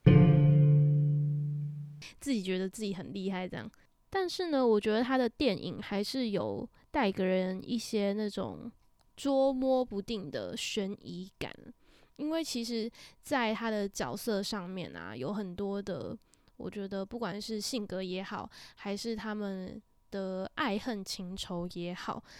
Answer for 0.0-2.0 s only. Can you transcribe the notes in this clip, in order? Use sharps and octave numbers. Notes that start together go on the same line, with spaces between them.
D3 F3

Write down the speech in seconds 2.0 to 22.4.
自己觉得自己很厉害这样。但是呢，我觉得他的电影还是有带给人一些那种。捉摸不定的悬疑感，因为其实在他的角色上面啊，有很多的，我觉得不管是性格也好，还是他们的爱恨情仇也好，